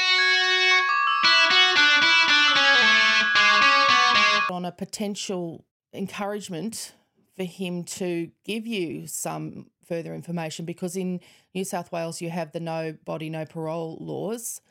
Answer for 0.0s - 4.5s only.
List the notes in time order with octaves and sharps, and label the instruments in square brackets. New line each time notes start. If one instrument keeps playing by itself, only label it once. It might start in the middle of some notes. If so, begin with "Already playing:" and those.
Already playing: [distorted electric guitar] F#4
[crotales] G#6
C#6
D6
E6
[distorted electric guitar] E4 [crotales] F#6
[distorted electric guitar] F#4
[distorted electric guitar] D4 [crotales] F#6
[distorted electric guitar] E4
[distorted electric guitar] D4 [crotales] F#6
[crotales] E6
[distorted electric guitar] C#4
[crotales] G#6
[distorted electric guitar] B3
[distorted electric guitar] A3 [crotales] G#6
[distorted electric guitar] G#3 [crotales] D6
[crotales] C#6
[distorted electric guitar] C#4 [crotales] D6
[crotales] D6
[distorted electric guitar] B3 [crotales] C#6
[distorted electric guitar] G#3